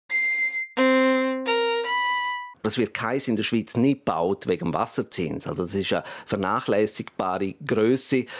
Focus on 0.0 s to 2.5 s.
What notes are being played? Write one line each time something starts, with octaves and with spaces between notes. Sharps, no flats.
C7
C4
A#4
B5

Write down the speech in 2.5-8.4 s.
Es wird keins in der Schweiz nicht gebaut wegen dem Wasserzins. Also das ist eine vernachlässigbare Größe.